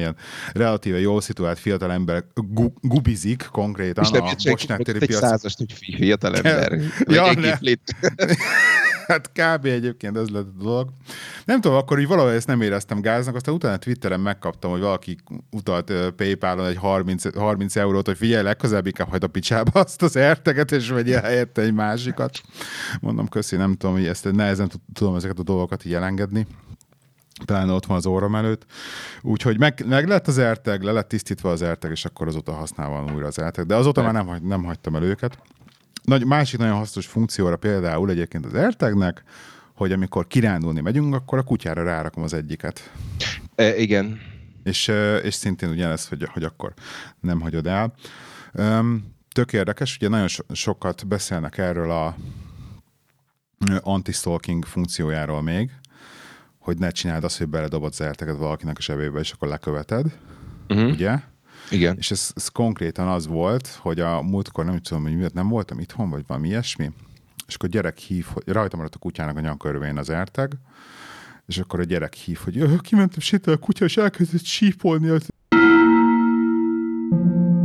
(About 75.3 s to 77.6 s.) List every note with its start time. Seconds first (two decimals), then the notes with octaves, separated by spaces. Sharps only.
75.52 A#3 E4
77.12 F3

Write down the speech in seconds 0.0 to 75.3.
ilyen relatíve jól szituált fiatal emberek gu- gubizik konkrétan És nem a Bosnák téri egy piac. százast, hogy fi- fiatal ember. Ja, egy ne. kiflit. Hát kb. egyébként ez lett a dolog. Nem tudom, akkor így valahogy ezt nem éreztem gáznak, aztán utána Twitteren megkaptam, hogy valaki utalt ö, PayPal-on egy 30, 30 eurót, hogy figyelj, legközelebb inkább hagyd a picsába azt az erteget, és vegyél helyette egy másikat. Mondom, köszi, nem tudom, hogy ezt nehezen tud- tudom ezeket a dolgokat így elengedni pláne ott van az óram előtt. Úgyhogy meg, meg lett az erteg, le lett tisztítva az erteg, és akkor azóta használva újra az erteg. De azóta már nem, nem hagytam el őket. Nagy, másik nagyon hasznos funkcióra például egyébként az ertegnek, hogy amikor kirándulni megyünk, akkor a kutyára rárakom az egyiket. E, igen. És, ö, és szintén ugyanez, hogy, hogy akkor nem hagyod el. Tök érdekes, ugye nagyon so- sokat beszélnek erről a anti-stalking funkciójáról még, hogy ne csináld azt, hogy beledobod az erteket valakinek a zsebébe, és akkor leköveted, Uh-huh. ugye? Igen. És ez, ez konkrétan az volt, hogy a múltkor nem tudom, hogy miért nem voltam itthon, vagy valami ilyesmi, és akkor a gyerek hív, hogy rajta maradt a kutyának a nyakörvén az erteg, és akkor a gyerek hív, hogy "Ö, kimentem sétálni a kutya, és elkezdett sípolni az